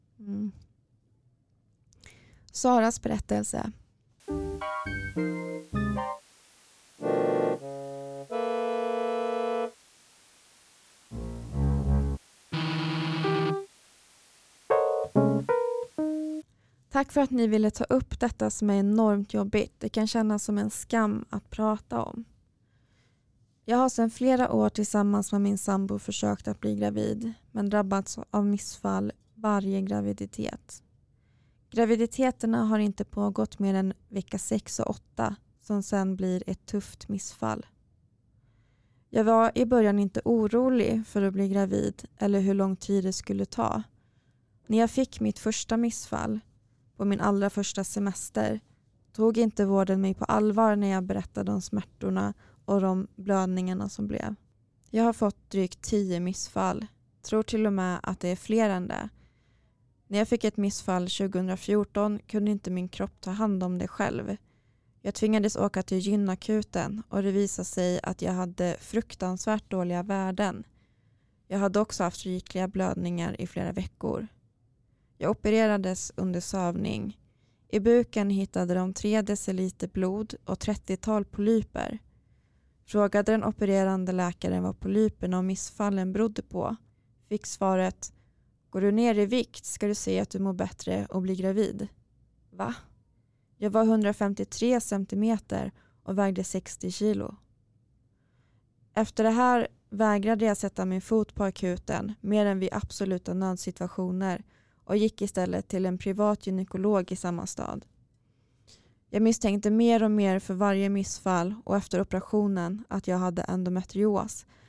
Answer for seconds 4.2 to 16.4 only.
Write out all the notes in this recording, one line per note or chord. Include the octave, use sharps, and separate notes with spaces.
A1 D#2 D4 G4
D#5 G5 B5 C#6 F6
G1 C#2 G2 G6 C#7
F3 D#4 A#4 C5 C7
D2 C3 G#3 D#6 A6
C5 D5 G5 A#5 C6
B2 D#3 F3 A3 D4
C#3
A#3 A4 B4 E5
A#1
C#2
C#2
D#3 E3
G4
A4 A#4 C5 C#5 D#5 F#5
C3 G#3 A3 C#4
A#4 B4
D#4